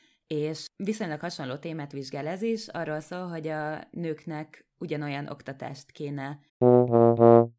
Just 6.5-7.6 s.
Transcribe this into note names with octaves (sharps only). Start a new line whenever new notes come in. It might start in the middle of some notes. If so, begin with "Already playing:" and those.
B2
A#2
A#2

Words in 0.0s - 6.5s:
és viszonylag hasonló témát vizsgál ez is, arról szól, hogy a nőknek ugyanolyan oktatást kéne